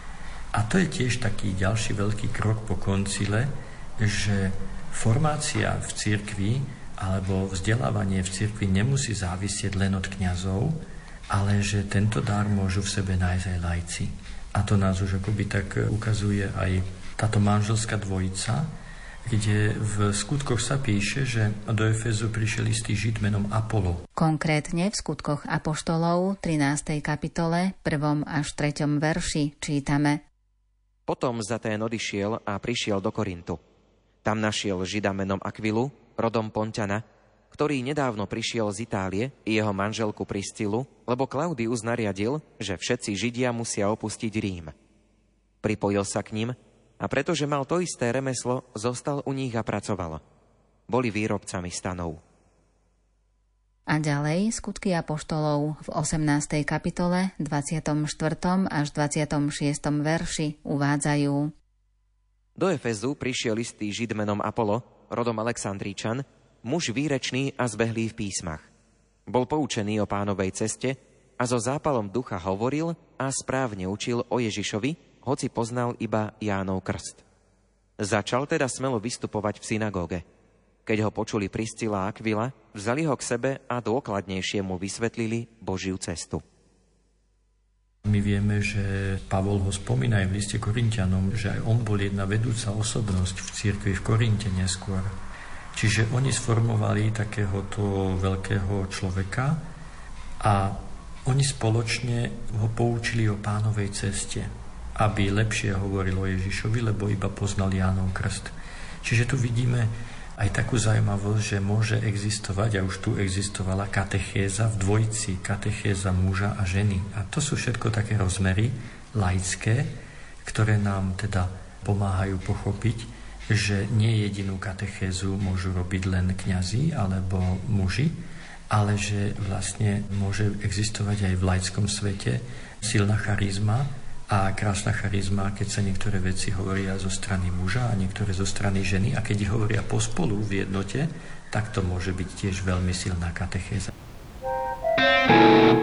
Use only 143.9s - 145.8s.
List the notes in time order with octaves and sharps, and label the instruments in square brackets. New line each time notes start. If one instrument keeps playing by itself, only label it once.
[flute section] C5 G5 A#5
E5 F5
[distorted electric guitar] C4 [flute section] C#5 F5
[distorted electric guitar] D2 B2 [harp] A#3 G#5 [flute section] E4 F4 A4